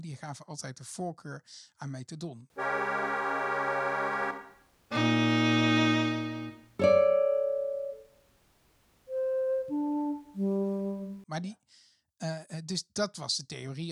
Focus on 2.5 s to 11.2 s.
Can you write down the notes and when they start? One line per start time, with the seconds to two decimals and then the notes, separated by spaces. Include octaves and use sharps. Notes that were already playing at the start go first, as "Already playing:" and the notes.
2.58 C#3 G#3 C#4 G4 A#4 C#5
4.91 A#2 D#4
6.79 A4 C#5 D5
9.08 C5
9.69 D4
10.35 G3